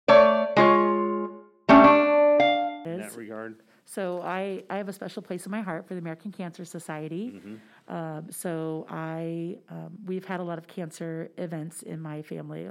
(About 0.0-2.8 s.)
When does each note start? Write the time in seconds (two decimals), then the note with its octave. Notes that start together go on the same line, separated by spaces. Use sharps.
0.08 A3 C#5 D5
0.57 G#3 F4 C#5
1.69 G3 A3 C#4 D4
1.84 D4
2.40 F5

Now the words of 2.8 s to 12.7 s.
in is. that regard? So I, I have a special place in my heart for the American Cancer Society. Mm-hmm. Um, so I um, we've had a lot of cancer events in my family, a